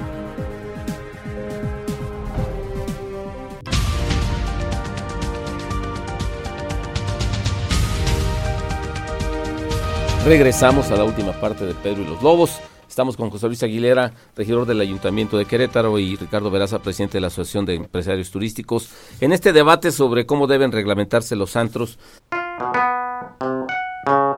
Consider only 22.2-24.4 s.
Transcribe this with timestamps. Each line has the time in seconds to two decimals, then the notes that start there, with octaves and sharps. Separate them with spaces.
22.32 F4
22.60 B2
22.74 B3
23.41 C3
23.69 F#5
24.07 C#3